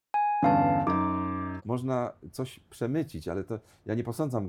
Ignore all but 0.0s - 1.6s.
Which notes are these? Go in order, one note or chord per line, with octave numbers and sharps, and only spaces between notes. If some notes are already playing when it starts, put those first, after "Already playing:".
G#5
E2 G2 D3 C#4 F5 A5
F#2 D#4 D6